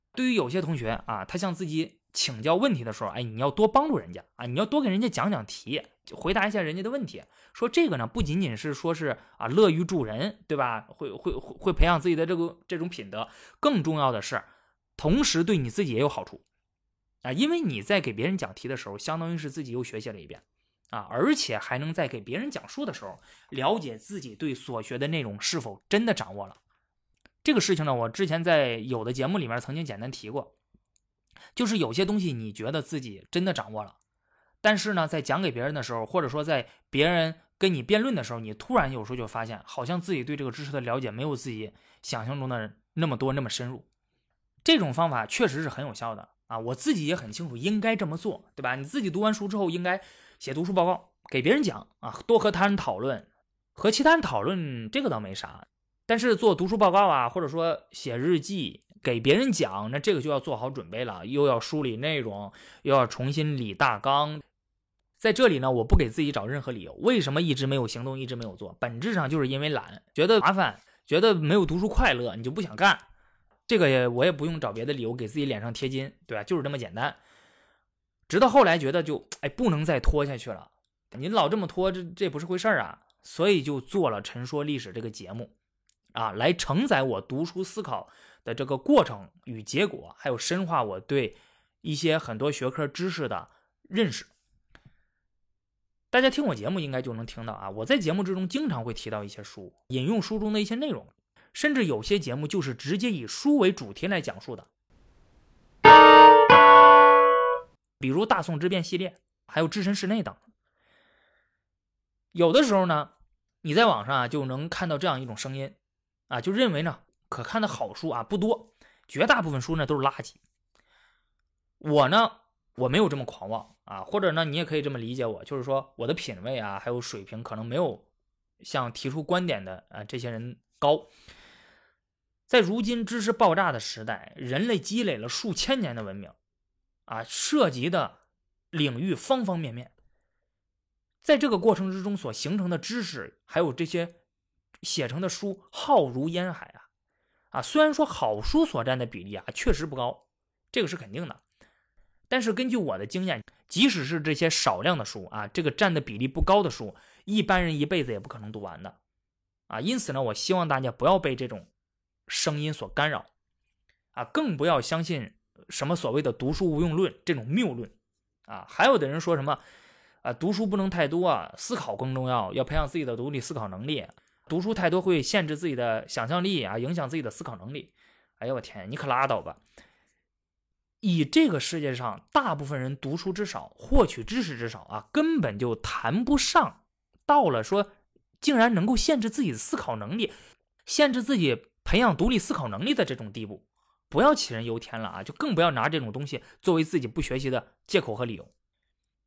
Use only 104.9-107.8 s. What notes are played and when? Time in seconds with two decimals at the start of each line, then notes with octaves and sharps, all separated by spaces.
105.85 D#4 A4 A#4 D5
106.50 D4 B4 C#5 E5